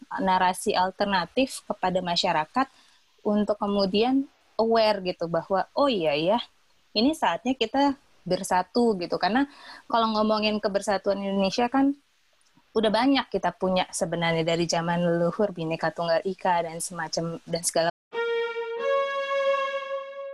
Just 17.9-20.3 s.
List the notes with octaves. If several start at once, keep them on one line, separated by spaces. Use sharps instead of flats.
A#4
C#5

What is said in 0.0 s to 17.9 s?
narasi alternatif kepada masyarakat untuk kemudian aware gitu bahwa oh iya ya, ini saatnya kita bersatu gitu karena kalau ngomongin kebersatuan Indonesia kan udah banyak kita punya sebenarnya dari zaman leluhur bineka tunggal ika dan semacam dan segala